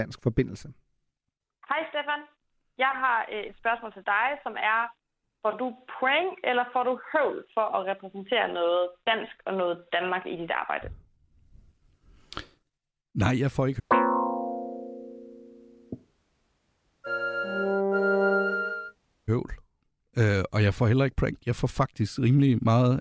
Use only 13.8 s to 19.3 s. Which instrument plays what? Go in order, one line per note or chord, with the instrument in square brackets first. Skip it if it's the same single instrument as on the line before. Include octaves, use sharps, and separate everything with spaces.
[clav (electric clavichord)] A#3 C4 F4 A#4 B4 C#5
[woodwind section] A#2 C#5 F6
[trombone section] G3
[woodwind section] G#3 A#4 F6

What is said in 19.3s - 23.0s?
høvl. Øh, og jeg får heller ikke prank. Jeg får faktisk rimelig meget